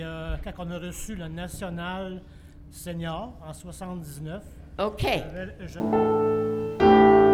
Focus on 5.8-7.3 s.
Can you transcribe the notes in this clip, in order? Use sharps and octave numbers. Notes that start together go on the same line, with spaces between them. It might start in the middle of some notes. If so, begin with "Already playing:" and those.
Already playing: A2 E3 A3 D4
A4
A1 A2 E3 A3 D4 G4